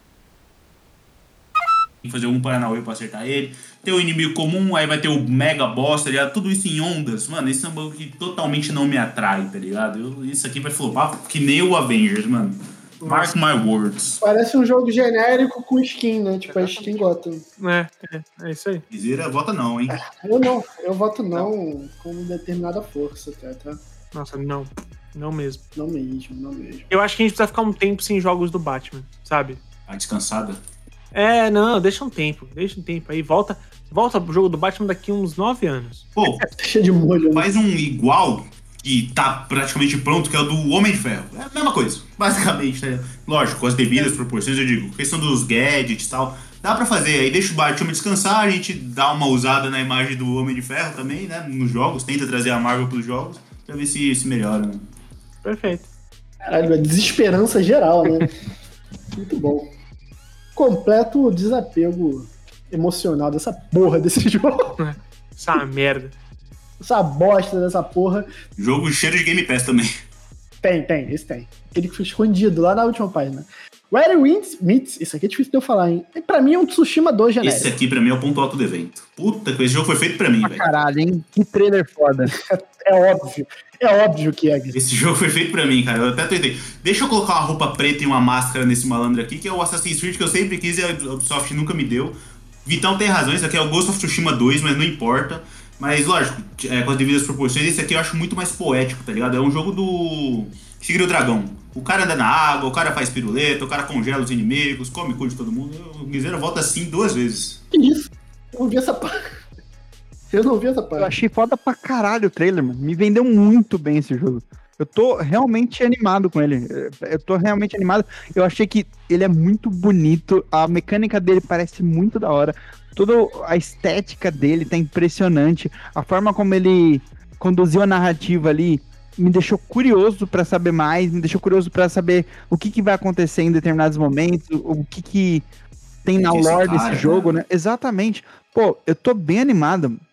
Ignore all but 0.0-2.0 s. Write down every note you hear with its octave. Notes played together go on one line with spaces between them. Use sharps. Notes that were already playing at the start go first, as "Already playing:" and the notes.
D#6
F5
E6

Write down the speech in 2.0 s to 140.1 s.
que fazer um paranauê pra acertar ele, tem o inimigo comum, aí vai ter o mega boss, tá ligado? Tudo isso em ondas. Mano, esse é um bagulho que totalmente não me atrai, tá ligado? Eu- isso aqui vai flopar que nem o Avengers, mano. Mark my words. Parece um jogo genérico com skin, né? Tipo, a skin Gotham. É, é, é isso aí. Viseira, vota não, hein? Eu não, eu voto não com determinada força, tá? tá? Nossa, não. Não mesmo. Não mesmo, não mesmo. Eu acho que a gente precisa ficar um tempo sem jogos do Batman, sabe? A descansada. É, não, deixa um tempo. Deixa um tempo aí. Volta, volta pro jogo do Batman daqui uns 9 anos. Pô, Deixa de molho. né? faz um igual que tá praticamente pronto, que é o do Homem de Ferro. É a mesma coisa, basicamente, né? Lógico, com as devidas proporções, eu digo, questão dos gadgets e tal. Dá pra fazer, aí deixa o Batman descansar, a gente dá uma usada na imagem do Homem de Ferro também, né? Nos jogos, tenta trazer a Marvel pros jogos, pra ver se, se melhora, né? Perfeito. Caralho, a desesperança geral, né? Muito bom. completo desapego emocional dessa porra desse jogo. Essa merda. Essa bosta dessa porra. Jogo cheiro de Game Pass também. Tem, tem, esse tem. Aquele que foi escondido lá na última página. Where Winds Meets, isso aqui é difícil de eu falar, hein? Pra mim é um Tsushima 2 genérico. Esse aqui pra mim é o ponto alto do evento. Puta que esse jogo foi feito pra mim, Pra velho. caralho, hein? Que trailer foda. É óbvio. É óbvio que é. Esse jogo foi feito pra mim, cara. Eu até tentei. Deixa eu colocar uma roupa preta e uma máscara nesse malandro aqui, que é o Assassin's Creed que eu sempre quis e a Ubisoft nunca me deu. Vitão tem razão, isso aqui é o Ghost of Tsushima 2, mas não importa. Mas, lógico, é, com as devidas proporções, esse aqui eu acho muito mais poético, tá ligado? É um jogo do Tigre e o Dragão. O cara anda na água, o cara faz piruleta, o cara congela os inimigos, come cu de todo mundo. O Guiseiro volta assim duas vezes. Que isso? Eu não vi essa parte. Eu não vi essa Eu parte. achei foda pra caralho o trailer, mano. Me vendeu muito bem esse jogo. Eu tô realmente animado com ele. Eu tô realmente animado. Eu achei que ele é muito bonito. A mecânica dele parece muito da hora. Toda a estética dele tá impressionante. A forma como ele conduziu a narrativa ali me deixou curioso pra saber mais. Me deixou curioso pra saber o que, que vai acontecer em determinados momentos. O que, que tem na lore cara, desse jogo, né? Exatamente. Pô, eu tô bem animado.